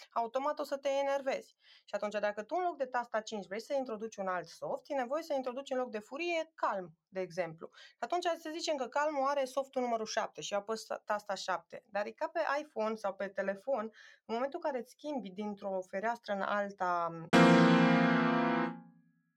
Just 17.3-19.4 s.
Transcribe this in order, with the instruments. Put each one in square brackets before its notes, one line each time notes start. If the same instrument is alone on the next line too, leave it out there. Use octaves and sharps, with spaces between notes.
[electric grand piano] E3 F3 A#3 C4